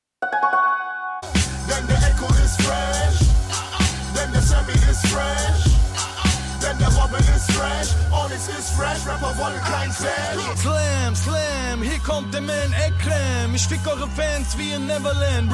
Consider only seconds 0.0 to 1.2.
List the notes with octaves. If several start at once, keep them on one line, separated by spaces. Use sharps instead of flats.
F#5
G#5
C#6
F#5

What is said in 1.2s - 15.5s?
Then the echo is fresh. Then the semi is fresh. Then the Robin is fresh. Alles ist fresh. Rapper wollen kein Fan. Kommt der Man Ekrem. Ich fick eure Fans wie in Neverland.